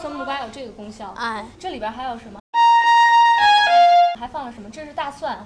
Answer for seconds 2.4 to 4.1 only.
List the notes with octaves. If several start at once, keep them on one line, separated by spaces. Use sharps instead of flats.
A#5
A#5
G#5
F5